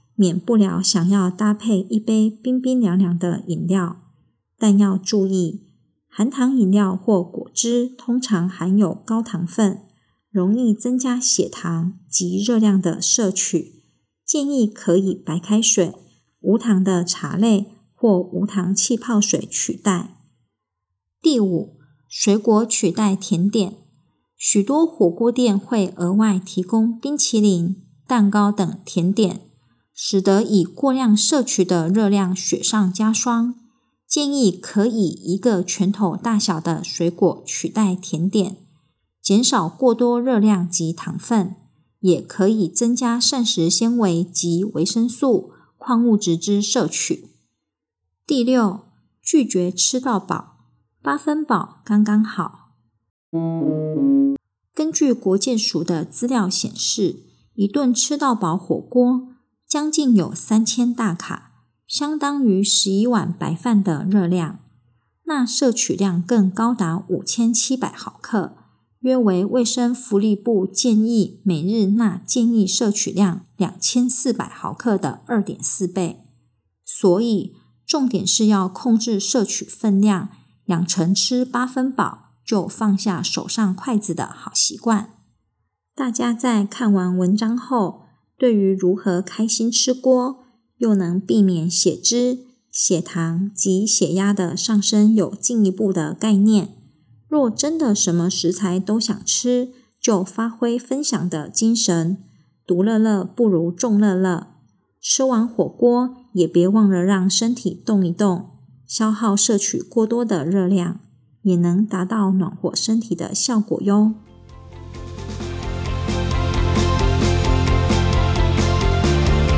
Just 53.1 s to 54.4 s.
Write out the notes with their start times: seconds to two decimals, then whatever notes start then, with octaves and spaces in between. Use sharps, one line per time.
53.33 E3
53.61 C#3
53.65 D#3
53.95 C#3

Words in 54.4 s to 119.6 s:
根据国健署的资料显示，一顿吃到饱火锅将近有三千大卡，相当于十一碗白饭的热量。钠摄取量更高达五千七百毫克，约为卫生福利部建议每日钠建议摄取量两千四百毫克的二点四倍。所以，重点是要控制摄取分量，养成吃八分饱就放下手上筷子的好习惯。大家在看完文章后，对于如何开心吃锅，又能避免血脂、血糖及血压的上升，有进一步的概念。若真的什么食材都想吃，就发挥分享的精神，独乐乐不如众乐乐。吃完火锅，也别忘了让身体动一动，消耗摄取过多的热量，也能达到暖和身体的效果哟。